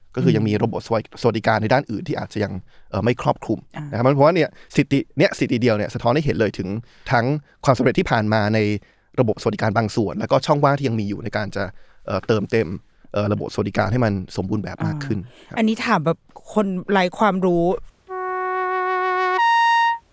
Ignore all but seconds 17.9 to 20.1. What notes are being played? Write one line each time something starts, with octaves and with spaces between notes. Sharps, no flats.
F#4
A#5